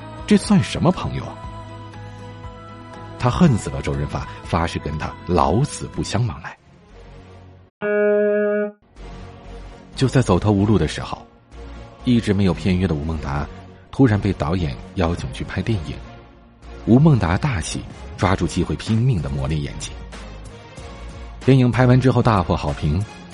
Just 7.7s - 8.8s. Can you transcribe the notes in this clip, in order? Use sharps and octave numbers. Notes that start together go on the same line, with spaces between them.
G#3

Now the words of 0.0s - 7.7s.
这算什么朋友？他恨死了周润发，发誓跟他老死不相往来。